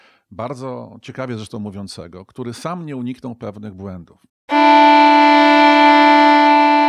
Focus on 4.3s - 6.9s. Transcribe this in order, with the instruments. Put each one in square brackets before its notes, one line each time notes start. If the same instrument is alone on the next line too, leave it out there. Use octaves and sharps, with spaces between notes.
[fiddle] D4 E4